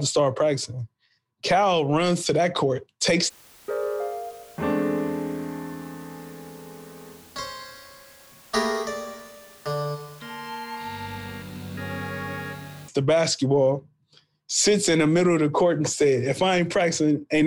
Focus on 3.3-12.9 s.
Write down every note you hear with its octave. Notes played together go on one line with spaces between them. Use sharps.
G#4 A#4 C5 D5
F5
E2 G#3 A3 C4 D4
C#4 C5
A3 A#3 G4 G#4 A#4 B4
D5
D3
A#3 A5 C6
G1 D2 F#3 B3 A#5
C#4 G#4 A#4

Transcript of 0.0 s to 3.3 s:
to start practicing. Cal runs to that court, takes